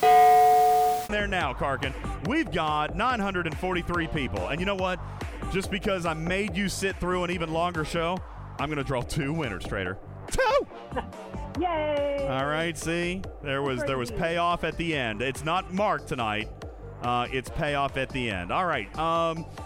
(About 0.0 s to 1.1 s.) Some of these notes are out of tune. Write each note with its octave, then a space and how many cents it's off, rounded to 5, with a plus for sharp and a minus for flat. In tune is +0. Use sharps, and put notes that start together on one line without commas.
A4 +0 F#5 -30